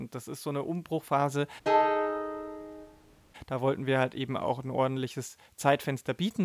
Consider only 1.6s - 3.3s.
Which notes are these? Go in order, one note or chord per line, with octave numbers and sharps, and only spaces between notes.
D#4 G#4 A4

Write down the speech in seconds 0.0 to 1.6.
Und das ist so eine Umbruchphase.